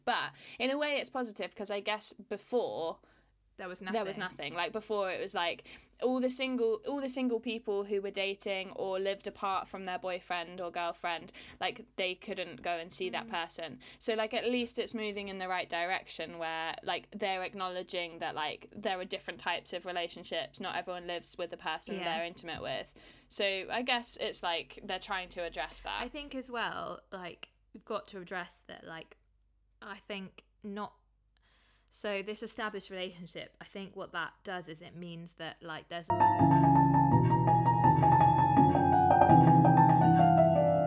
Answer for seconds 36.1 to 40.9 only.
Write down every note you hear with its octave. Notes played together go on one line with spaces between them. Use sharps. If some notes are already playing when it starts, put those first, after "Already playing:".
Already playing: G#2 F3 E5 F5 A#5
A5
C#2 C#3 E3 G#5
A5
G#5
A5
A5
E2 B2 A#5
A#5
G#5
A#5
F2 C3 D#3 A5
G#5
A5
G#5
A5
F#2 D3 F3 G#5
G5
F#5
G5
G5
E2 C3 D#3 G#5
G#5
G5
A5
G#5
G2 E3 F#5
F5
E5
D5